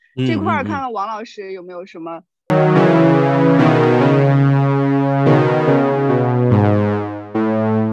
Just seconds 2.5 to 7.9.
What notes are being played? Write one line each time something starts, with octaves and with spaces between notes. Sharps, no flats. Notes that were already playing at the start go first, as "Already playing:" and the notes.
Already playing: D#3 F#3
C#3 E3
B2 D#3
C#3
B2 D#3
C#3
B2
G#2
A2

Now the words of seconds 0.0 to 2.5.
这块儿看看王老师有没有什么